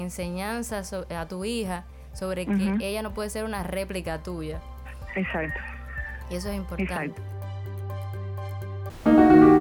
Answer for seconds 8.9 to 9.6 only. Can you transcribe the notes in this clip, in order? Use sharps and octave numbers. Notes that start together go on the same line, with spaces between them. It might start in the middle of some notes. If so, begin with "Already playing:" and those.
A#3 D#4
F#4
D#3 F#4
G4